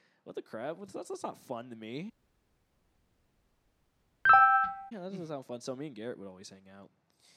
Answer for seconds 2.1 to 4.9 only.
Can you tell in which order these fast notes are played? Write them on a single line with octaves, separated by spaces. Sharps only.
G6 E6 G5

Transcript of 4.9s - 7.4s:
That doesn't sound fun. So me and Garrett would always hang out.